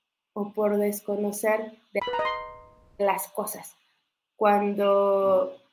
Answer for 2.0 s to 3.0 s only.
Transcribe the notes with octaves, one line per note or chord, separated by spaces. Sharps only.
B5
B4
A#5
D#5
C6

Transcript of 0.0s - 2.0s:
o por desconocer de